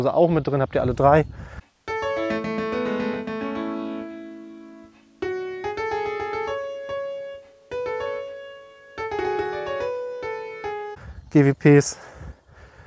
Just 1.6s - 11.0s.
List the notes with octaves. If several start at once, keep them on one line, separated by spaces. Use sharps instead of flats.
A4
C#5
E4
A3
A3
A3
B3
G#3
A3
A3
A3
C#4
E4
F#4
G#4
A4
G#4
G#4
G#4
A4
C#5
C#5
B4
A4
C#5
A4
G#4
F#4
G#4
F#4
D5
C#5
B4
A4
G#4